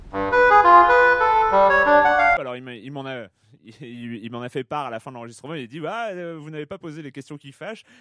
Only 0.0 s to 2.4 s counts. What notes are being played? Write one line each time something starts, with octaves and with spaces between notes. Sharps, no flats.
G2
B4
G#4
F4
B4
A4
G3
C#5
D4
F#5
F5